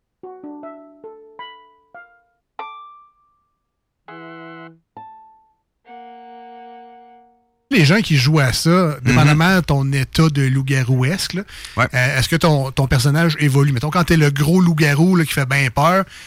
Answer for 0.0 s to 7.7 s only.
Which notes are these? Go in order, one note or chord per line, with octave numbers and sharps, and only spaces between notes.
F#4
D4
E5
A4
B5
F5
A5 D6
E3 G#4 E5 F#5 C6
A5
A#3 F#5